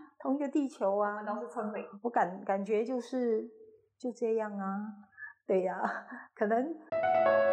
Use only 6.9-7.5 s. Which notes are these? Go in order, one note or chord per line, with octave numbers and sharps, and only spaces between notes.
E5
F#5
E5
C#5